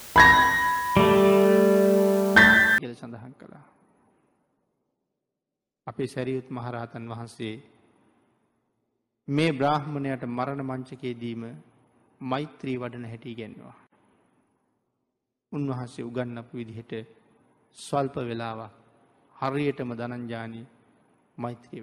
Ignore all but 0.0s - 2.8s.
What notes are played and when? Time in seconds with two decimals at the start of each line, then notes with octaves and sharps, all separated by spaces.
0.16 B5 G#6 A#6
0.97 G3 A3
2.36 G6 A6 B6